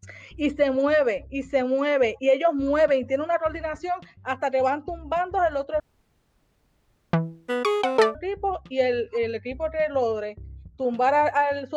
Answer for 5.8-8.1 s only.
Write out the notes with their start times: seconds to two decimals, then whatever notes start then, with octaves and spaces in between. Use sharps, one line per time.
7.13 E3
7.49 B3
7.65 G#4 C#6
7.83 C4 F#5
7.98 A3 A4 D5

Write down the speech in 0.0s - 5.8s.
Y se mueve, y se mueve, y ellos mueven, y tienen una coordinación hasta que van tumbando el otro